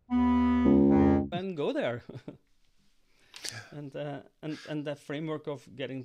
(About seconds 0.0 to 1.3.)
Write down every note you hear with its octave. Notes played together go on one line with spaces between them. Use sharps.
D#2 B3
C#2
F2